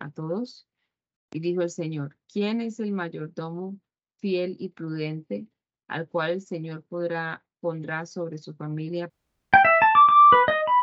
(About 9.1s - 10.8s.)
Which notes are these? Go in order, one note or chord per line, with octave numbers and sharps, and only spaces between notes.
G5
E5
A5
D6
D6
B4
D#5
B5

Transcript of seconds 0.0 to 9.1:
a todos? Y dijo el Señor, ¿quién es el mayordomo fiel y prudente al cual el Señor podrá, pondrá sobre su familia